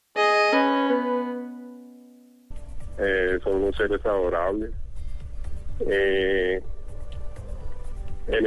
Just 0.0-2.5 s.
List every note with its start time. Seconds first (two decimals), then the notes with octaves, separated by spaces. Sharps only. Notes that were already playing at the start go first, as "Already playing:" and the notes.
0.17 G#4 D#5
0.53 C#4 B4
0.89 B3 B4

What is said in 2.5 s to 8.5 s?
eh, son unos seres adorables. Eh, en